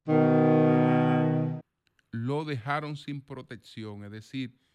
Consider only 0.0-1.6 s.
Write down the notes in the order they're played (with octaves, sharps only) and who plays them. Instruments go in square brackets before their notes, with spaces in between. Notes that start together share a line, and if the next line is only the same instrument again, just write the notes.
[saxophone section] B2 D#3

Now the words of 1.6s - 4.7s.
lo dejaron sin protección, es decir,